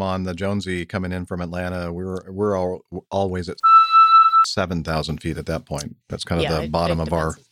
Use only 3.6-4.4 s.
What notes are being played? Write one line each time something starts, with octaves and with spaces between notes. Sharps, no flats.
E6